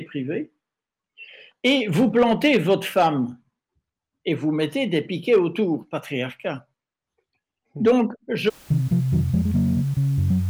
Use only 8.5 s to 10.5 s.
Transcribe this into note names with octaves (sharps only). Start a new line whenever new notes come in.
C3 D#3
C3 F3
F2 D#3 F#3
F2 F3 G#3
G#3
C#3 F#3 A#3
C#3
C#3
F#2
F#3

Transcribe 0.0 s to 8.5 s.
privée et vous plantez votre femme et vous mettez des piquets autour, patriarcat. Donc, je